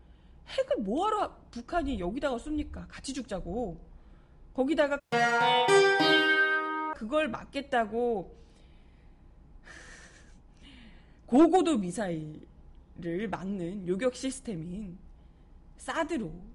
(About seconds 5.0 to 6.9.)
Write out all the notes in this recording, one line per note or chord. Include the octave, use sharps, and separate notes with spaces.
A#3
B3
G4
D#4